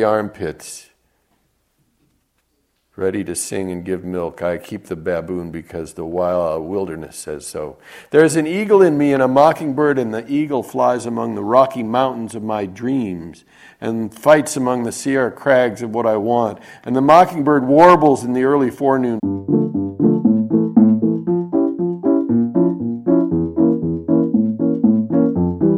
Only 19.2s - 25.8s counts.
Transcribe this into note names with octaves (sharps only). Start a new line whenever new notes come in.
G2
D3 F3 A3
G2
D3 F3 A3
A2
E3 A3
A2
E3 A3
F3
C#4 E4 G4
F3
C#4 E4 G4
A#2
F3 C#4 E4
A#2
F3 C#4 E4
E2
E3 A#3 C#4 E4
E2
E3 A#3 C#4 E4
A2
E3 A#3 C#4
A2
E3 A#3 C#4
F2
E3 G3